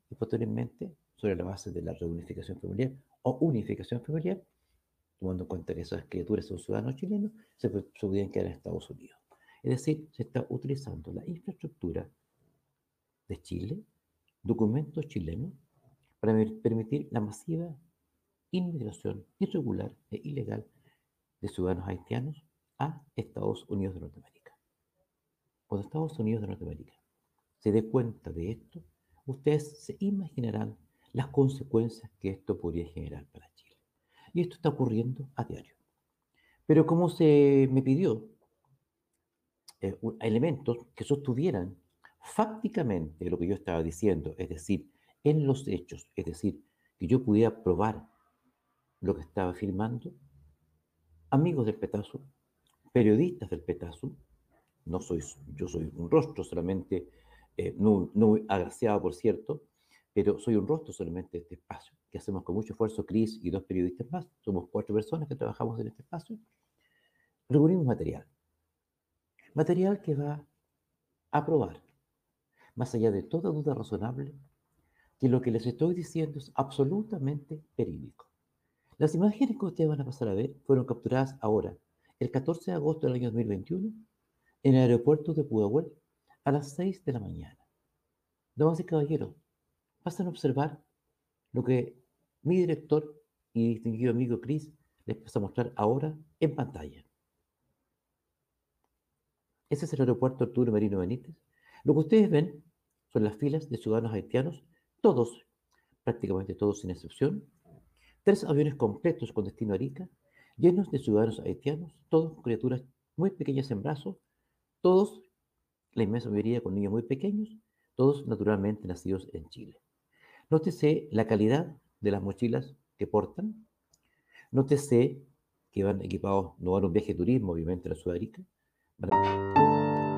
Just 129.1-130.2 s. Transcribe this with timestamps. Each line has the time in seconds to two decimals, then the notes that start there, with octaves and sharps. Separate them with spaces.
129.11 G2 A#5
129.56 D3 A3 A5